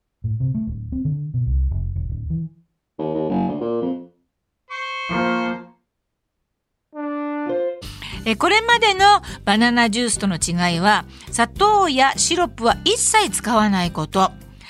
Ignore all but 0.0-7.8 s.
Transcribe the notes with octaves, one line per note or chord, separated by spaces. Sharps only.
A2
C3
A3
D1
C4
D3
B2
C2
F1
E1
D1
E3
D#2
D#2
F#1
D2
A#2
F2
C5 C#6
F3 A#3
D4
F4 C5